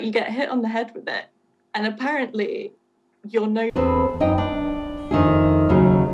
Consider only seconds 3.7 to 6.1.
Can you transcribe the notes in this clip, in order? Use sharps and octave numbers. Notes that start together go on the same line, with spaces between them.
E2 C4 A4 B4
F#2 D#4 D#5 G5
D4
F2 D#3 A3 G#4
D#2 C#3 F#3 A3